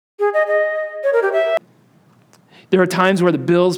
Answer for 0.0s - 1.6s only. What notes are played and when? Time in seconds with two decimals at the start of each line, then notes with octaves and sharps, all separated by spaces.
0.19 G#4
0.34 D#5
0.47 D#5
1.04 C#5
1.13 A#4
1.23 G4
1.32 E5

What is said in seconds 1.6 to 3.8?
There are times where the bills